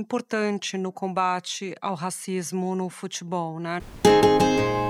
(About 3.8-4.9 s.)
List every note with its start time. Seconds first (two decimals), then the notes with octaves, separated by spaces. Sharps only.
4.05 D#3 C4 D#4 G#4
4.23 G#4
4.40 G#4 C5
4.57 A#2 G#3 D#4